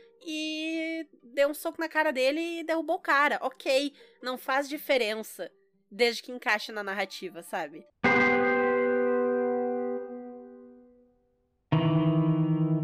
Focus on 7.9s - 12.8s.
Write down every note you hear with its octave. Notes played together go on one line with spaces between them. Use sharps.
B3 G4 C5
D#3 E3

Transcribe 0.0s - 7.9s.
e deu um soco na cara dele e derrubou o cara. Ok, não faz diferença. Desde que encaixe na narrativa, sabe?